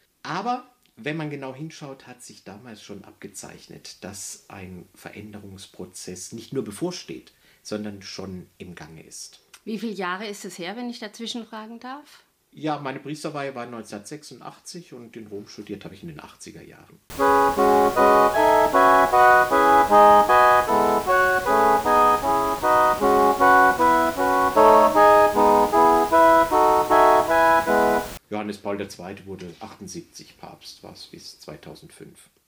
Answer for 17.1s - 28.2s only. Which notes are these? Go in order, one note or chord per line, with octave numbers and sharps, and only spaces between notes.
C#4 G#4 B4
G#3 C#4 F#4
G#3 C#4 F#4 B4 D#5
D#4 A4 E5 G#5
C#4 F#4 B4 E5 G#5
F#4 B4 D#5 F#5
C#4 E4 G#4 B4 E5
G#3 D#4 G#4 D#5
F#4 B4 D#5 G#5
G#3 B3 E4 A4
F#4 C#5 F#5
A3 C#4 G#4 B4
B3 D#4 G#4 D#5 G#5
C#4 E4 G#4
D#4 F#4 B4 D#5
G#3 C#4 F#4
C#4 F#4 B4 F#5
B3 E4 B4 E5
C#4 F#4 B4
A3 D#4 A4 C#5
D#4 G#4 D#5 G#5
G#3 B3 D#4
B3 E4 G#4
E4 B4 E5
D#4 F#4 A4
D#4 F#4 A4 E5 G#5
E4 B4 E5 G#5
G#3 B3 E4 B4